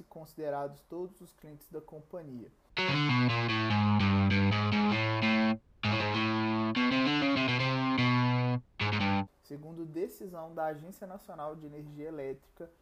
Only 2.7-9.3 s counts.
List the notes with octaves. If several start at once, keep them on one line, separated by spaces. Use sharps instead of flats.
F#3
C#3
D3
B2
A#2
A2
G#2
G2
G2
G#2
G#2
A2
A2
G#2
A2
G#2
A2
B2
C3
D3
C#3
C3
B2
C3
B2
G#2
G#2
G2